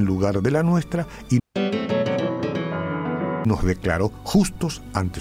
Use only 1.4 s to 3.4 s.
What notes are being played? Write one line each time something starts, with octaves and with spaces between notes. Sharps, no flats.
F#3 G3 B3
E2 A3 C4
B2 F#3 A3
D3 F#3 C4
E3
F#3
E2 D3
E3 F#3
F#2
D3
B3
F#3